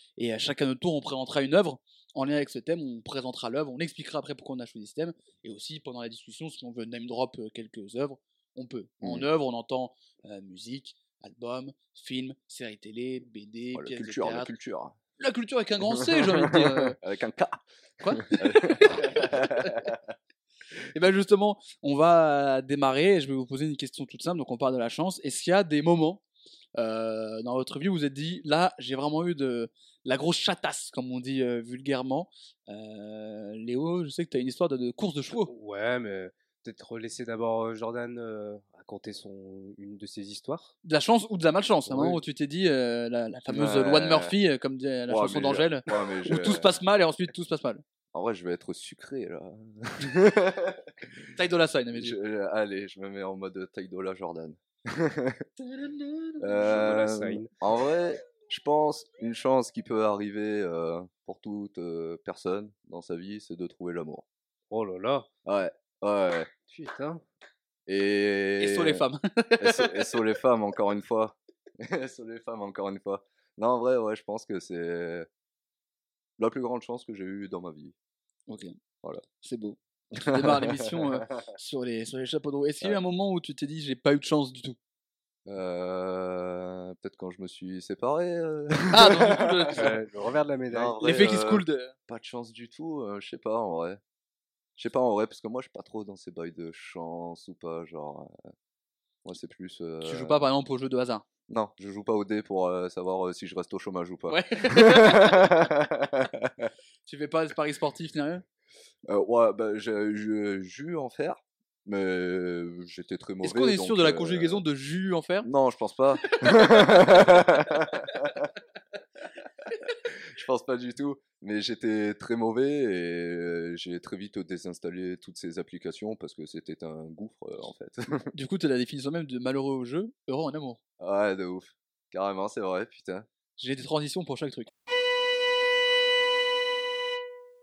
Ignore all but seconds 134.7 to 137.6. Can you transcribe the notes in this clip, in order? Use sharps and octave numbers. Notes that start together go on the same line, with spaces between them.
B4 B5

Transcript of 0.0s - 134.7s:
Et à chacun notre tour, on présentera une œuvre en lien avec ce thème. On présentera l'œuvre, on expliquera après pourquoi on a choisi ce thème. Et aussi, pendant la discussion, si on veut name drop euh, quelques œuvres, on peut. En Mhm. œuvre, on entend euh, musique, album, film, série télé, BD, Oh, la culture, de la culture. La culture avec un grand C, j'ai envie de dire. Avec un K. Quoi? Et ben justement, on va démarrer. et Je vais vous poser une question toute simple. Donc on parle de la chance. Est-ce qu'il y a des moments euh, dans votre vie où vous vous êtes dit là, j'ai vraiment eu de la grosse chatasse, comme on dit euh, vulgairement. Euh, Léo, je sais que tu as une histoire de, de course de chevaux. Ouais, mais peut-être laisser d'abord euh, Jordan euh, raconter son une de ses histoires. De la chance ou de la malchance. À un moment où tu t'es dit euh, la, la fameuse Ouais. loi de Murphy, euh, comme dit la Ouais, chanson d'Angèle, ouais, où je- tout se passe mal et ensuite tout se passe mal. En vrai, je vais être sucré là. Taille de la sign, Je- allez, je me mets en mode Taïdola Jordan. de la Euh, scène. en vrai, je pense une chance qui peut arriver euh, pour toute euh, personne dans sa vie, c'est de trouver l'amour. Oh là là, Ouais, ouais. putain. Et, Et sur les femmes. Et sur, et sur les femmes, encore une fois. Et sur les femmes, encore une fois. Non, en vrai, ouais, je pense que c'est la plus grande chance que j'ai eue dans ma vie. Ok. Voilà. C'est beau. On démarre l'émission euh, sur, les, sur les chapeaux de roue. Est-ce qu'il y a eu un moment où tu t'es dit j'ai pas eu de chance du tout? Euh, Peut-être quand je me suis séparé. euh. Ah, coup, le- revers de la médaille. Non, l'effet qui se euh, coule de. Pas de chance du tout, euh, je sais pas en vrai. Je sais pas en vrai, parce que moi, je suis pas trop dans ces bails de chance ou pas. Genre, euh, moi, c'est plus. euh, Tu joues pas par exemple au jeu de hasard? Non, je joue pas au dé pour euh, savoir euh, si je reste au chômage ou pas. Ouais. tu fais pas de paris sportifs ni rien Euh, ouais, bah, j'ai eu en faire, mais j'étais très mauvais. Est-ce qu'on est sûr de la euh, conjugaison de jus en fer? Non, je pense pas. je pense pas du tout. Mais j'étais très mauvais et euh, j'ai très vite désinstallé toutes ces applications parce que c'était un gouffre euh, en fait. Du coup, tu as la définition même de malheureux au jeu, heureux en amour. ouais, de ouf. Carrément, c'est vrai, putain. J'ai des transitions pour chaque truc.